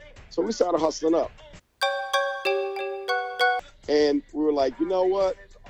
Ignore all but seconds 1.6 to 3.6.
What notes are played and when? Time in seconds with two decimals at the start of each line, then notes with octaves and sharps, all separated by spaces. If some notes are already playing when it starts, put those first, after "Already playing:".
1.82 C#5 G5 C#6 G6
2.14 C#5 G5 C#6 G6
2.45 G4 C#5 G5
2.76 G4 C#5 G5
3.08 B4 F#5 C#6 F#6
3.40 B4 F#5 C#6 F#6